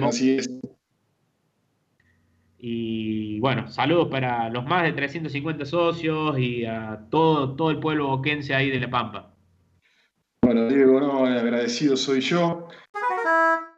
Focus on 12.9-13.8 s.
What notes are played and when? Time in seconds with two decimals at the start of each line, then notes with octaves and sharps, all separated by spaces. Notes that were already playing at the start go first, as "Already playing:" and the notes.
12.95 G#4
13.02 B4
13.10 F#4
13.17 A#4
13.25 E4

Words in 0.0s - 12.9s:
Así es. Y bueno, saludos para los más de 350 socios y a todo, todo el pueblo boquense ahí de La Pampa. Bueno, Diego, no, agradecido soy yo,